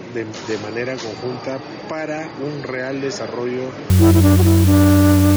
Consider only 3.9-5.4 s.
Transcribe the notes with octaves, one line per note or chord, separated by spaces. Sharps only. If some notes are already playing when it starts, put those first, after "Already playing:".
Already playing: F#2
E4
E4
D4
F#4
E4
D4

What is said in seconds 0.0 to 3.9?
de, de, manera conjunta para un real desarrollo